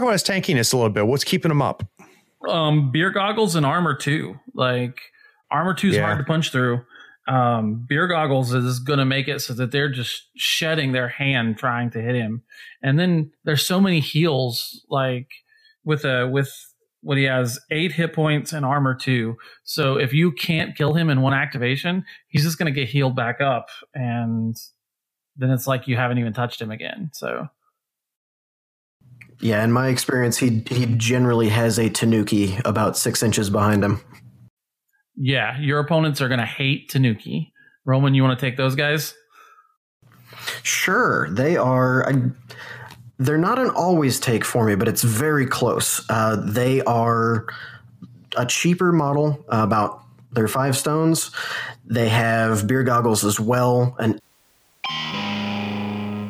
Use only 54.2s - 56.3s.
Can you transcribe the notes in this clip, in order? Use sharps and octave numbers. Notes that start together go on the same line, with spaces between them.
D#2 C6
G#2 B4